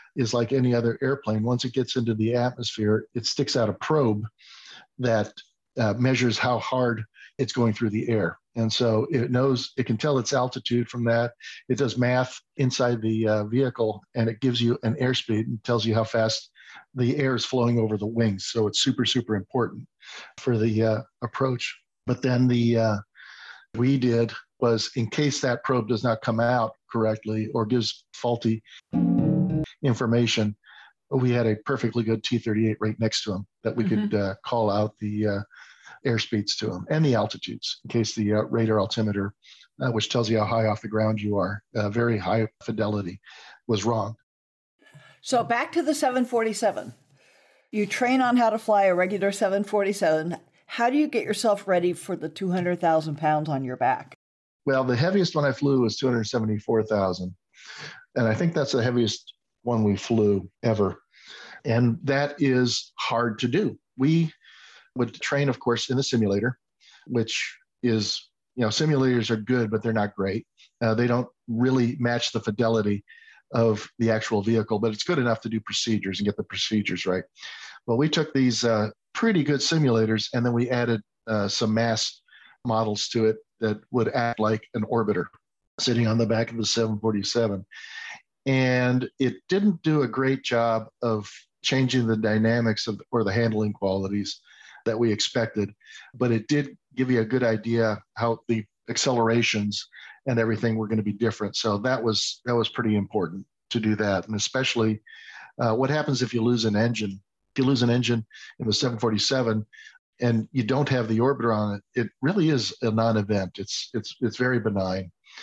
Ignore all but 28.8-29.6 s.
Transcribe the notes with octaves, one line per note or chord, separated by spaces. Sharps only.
F3 A#3 C#4
A2 D3 D#3 F#3
C#2 D#3